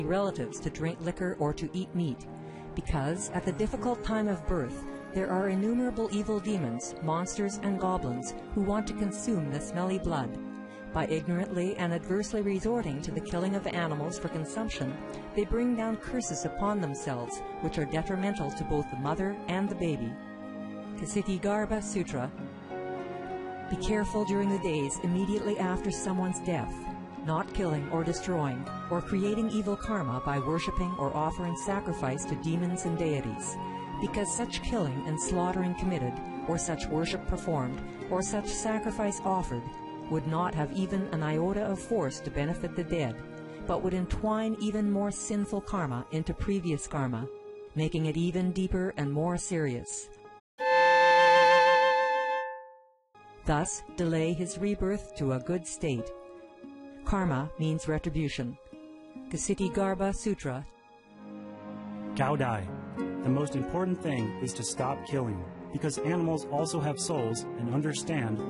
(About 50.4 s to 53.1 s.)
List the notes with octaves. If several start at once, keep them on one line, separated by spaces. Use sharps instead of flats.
C5 A5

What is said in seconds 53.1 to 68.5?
Thus, delay his rebirth to a good state. Karma means retribution. Ksitigarbha Sutra. Cao Dai. The most important thing is to stop killing, because animals also have souls and understand